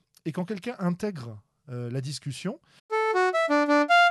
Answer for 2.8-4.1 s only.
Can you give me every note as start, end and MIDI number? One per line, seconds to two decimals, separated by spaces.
2.91 3.11 69
3.14 3.29 66
3.34 3.46 76
3.50 3.63 62
3.68 3.82 62
3.90 4.07 77